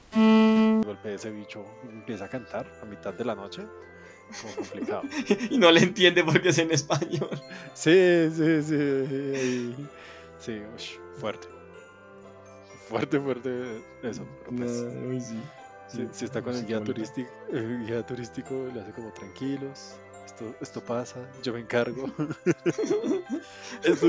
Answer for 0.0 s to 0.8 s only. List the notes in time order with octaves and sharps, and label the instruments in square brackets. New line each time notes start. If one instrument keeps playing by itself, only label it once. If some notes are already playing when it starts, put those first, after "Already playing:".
[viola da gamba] A3